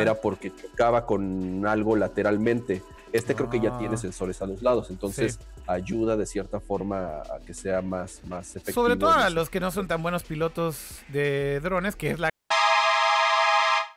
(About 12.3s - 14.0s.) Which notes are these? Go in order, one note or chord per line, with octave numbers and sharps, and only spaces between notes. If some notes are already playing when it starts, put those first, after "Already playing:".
E5 G#5 A#5 C6 D6 D#6